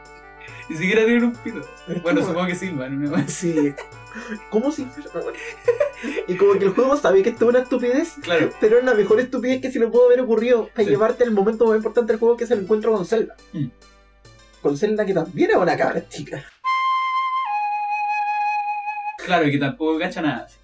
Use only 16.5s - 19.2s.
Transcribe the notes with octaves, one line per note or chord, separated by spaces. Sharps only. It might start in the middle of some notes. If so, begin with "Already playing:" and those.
C6
G#5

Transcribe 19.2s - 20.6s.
claro, y que tampoco cacha nada.